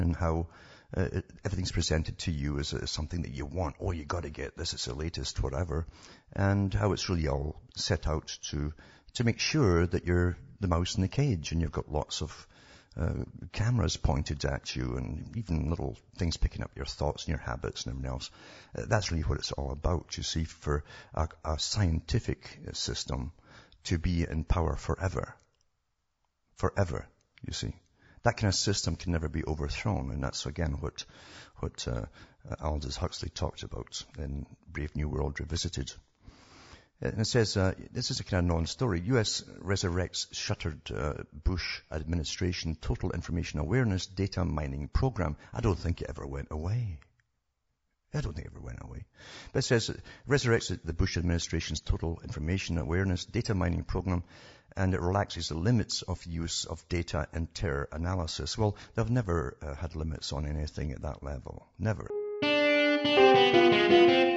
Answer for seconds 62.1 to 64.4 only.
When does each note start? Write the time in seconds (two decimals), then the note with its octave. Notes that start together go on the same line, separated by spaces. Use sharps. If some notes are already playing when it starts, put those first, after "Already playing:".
Already playing: G#4
62.43 D4
63.05 D4
63.17 C4 G4
63.35 B3
63.54 B3 F4
63.72 G#3
63.90 B3 F4
64.08 C4